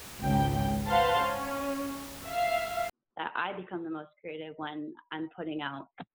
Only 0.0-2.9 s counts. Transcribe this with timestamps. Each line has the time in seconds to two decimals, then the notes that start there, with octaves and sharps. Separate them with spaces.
0.20 G#1 C#2 G5
0.87 B4 C5 F5 F#5 A5 C6
1.19 C#4
2.26 E5 F5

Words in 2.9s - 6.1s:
that i become the most creative when i'm putting out